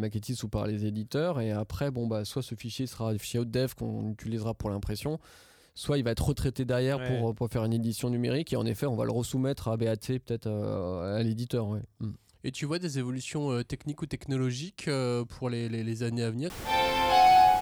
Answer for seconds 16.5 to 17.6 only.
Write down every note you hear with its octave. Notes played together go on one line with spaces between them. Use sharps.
C4 F4 A4 G5 A5
F#5 G#5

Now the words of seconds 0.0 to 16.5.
maquettistes ou par les éditeurs, et après, bon, bah, soit ce fichier sera un fichier outdev qu'on utilisera pour l'impression, soit il va être retraité derrière Ouais. pour, pour faire une édition numérique, et en effet, on va le resoumettre à BAT, peut-être euh, à l'éditeur. ouais. Mm. Et tu vois des évolutions euh, techniques ou technologiques euh, pour les, années à venir,